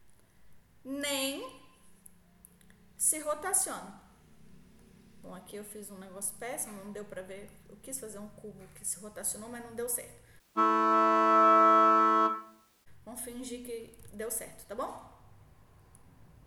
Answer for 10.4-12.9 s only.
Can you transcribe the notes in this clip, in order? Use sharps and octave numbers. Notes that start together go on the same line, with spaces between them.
A3 E4